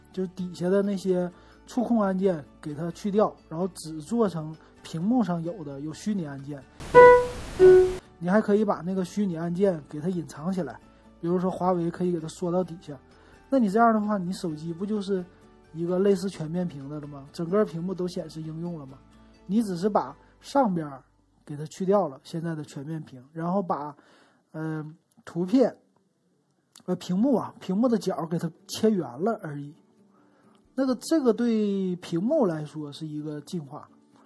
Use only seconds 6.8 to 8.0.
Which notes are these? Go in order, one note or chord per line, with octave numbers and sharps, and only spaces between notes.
B4
F#4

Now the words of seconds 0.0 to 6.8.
就是底下的那些触控按键给它去掉，然后只做成屏幕上有的有虚拟按键。